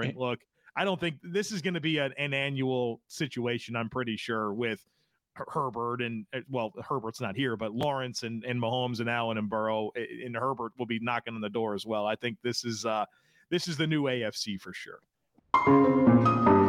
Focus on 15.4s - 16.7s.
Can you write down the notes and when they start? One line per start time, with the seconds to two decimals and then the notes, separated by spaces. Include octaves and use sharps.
15.54 C6
15.67 C#3
15.84 C4
16.07 A#2
16.25 D#6
16.46 G2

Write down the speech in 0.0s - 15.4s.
And look, I don't think this is going to be an, an annual situation. I'm pretty sure with Herbert and uh, well, Herbert's not here, but Lawrence and, and Mahomes and Allen and Burrow and Herbert will be knocking on the door as well. I think this is uh this is the new AFC for sure.